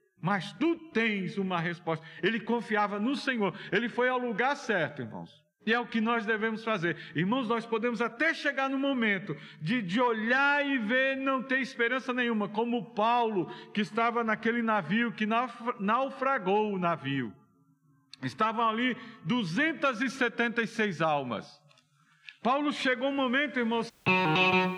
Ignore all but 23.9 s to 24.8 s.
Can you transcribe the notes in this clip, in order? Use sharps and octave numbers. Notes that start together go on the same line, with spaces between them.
F#3
D#3
F#3
F#3